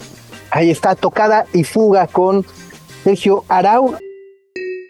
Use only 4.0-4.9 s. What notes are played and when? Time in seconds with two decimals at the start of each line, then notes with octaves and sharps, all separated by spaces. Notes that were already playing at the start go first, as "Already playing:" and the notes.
Already playing: G4
4.56 F#4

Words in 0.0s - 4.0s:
Ahí está, tocada y fuga con Sergio Arau.